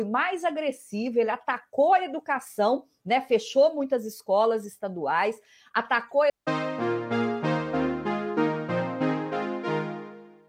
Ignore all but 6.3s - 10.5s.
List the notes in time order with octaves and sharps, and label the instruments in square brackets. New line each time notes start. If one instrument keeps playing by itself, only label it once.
[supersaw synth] D#3 C4 D#4 C5 D#5
A#2 A#3 F4
A#2 A#3 G#4 F5
D#2 D#3 A#3 D#4 C5
D#2 D#3 C4 F4
G#3 F4 G#4
D#3 A#3 D#4 A#4
A#2 F3 C4 D#4 C5
D#3 C4 D#4 G#4
G#3 C4 F4
D#3 G#3 F4 A#4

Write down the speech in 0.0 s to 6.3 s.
mais agressivo, ele atacou a educação, né? Fechou muitas escolas estaduais, atacou a